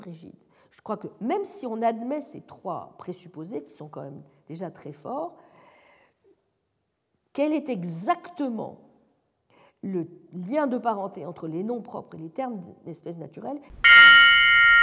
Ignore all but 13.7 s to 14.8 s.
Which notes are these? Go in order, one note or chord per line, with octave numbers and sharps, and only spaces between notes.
F6 A#6 C7 C#7 F7 F#7